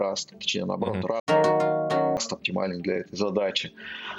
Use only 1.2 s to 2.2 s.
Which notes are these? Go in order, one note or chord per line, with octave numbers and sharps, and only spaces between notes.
D#3 F#3 A#3 F#4 A#4
F#4
F4
D#3 F#3 C#4 F#4